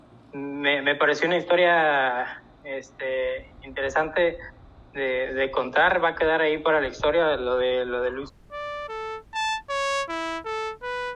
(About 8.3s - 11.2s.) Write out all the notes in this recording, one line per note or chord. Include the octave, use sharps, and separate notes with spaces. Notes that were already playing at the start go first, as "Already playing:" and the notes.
D5
A4
A5
C#5
E4
A4
B4